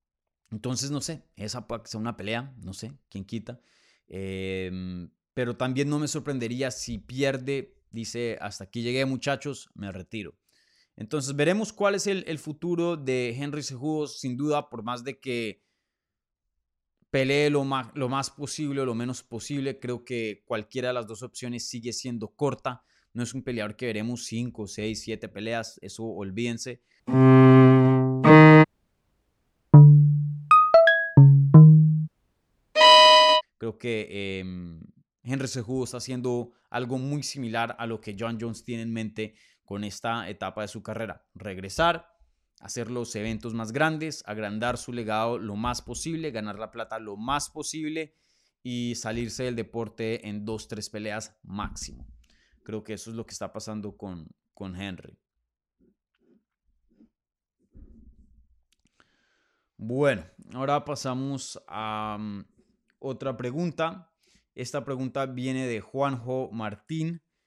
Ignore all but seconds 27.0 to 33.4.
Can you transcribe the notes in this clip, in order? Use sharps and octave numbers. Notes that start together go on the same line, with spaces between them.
C3
D#3
D3
D#6
E5
G#6
C#3
D#3
D#5 B5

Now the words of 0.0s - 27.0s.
entonces, no sé, esa puede ser una pelea, no sé, quién quita. Em, pero también no me sorprendería si pierde, dice, hasta aquí llegué muchachos, me retiro. Entonces veremos cuál es el, futuro de Henry Cejudo, sin duda, por más de que pelee lo más, lo más posible o lo menos posible, creo que cualquiera de las dos opciones sigue siendo corta. No es un peleador que veremos 5, 6, 7 peleas, eso olvídense.